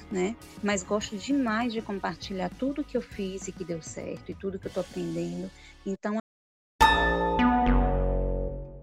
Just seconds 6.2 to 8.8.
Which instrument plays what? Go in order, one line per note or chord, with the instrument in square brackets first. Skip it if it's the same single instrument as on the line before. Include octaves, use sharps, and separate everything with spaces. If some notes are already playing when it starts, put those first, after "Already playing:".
[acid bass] A#1 [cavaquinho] A5 D#6
[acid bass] B3
F#1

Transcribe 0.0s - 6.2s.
né? Mas gosto demais de compartilhar tudo que eu fiz e que deu certo e tudo que eu estou aprendendo. Então,